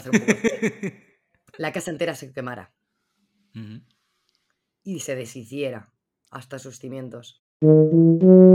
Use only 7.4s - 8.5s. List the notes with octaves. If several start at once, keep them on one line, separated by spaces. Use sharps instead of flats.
D#3
E3
F#3